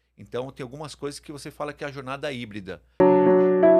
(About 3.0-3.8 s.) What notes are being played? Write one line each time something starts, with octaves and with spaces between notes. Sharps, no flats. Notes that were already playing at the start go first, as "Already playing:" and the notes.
Already playing: F#3 D4
F#3
E4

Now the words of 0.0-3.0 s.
Então tem algumas coisas que você fala que é a jornada híbrida.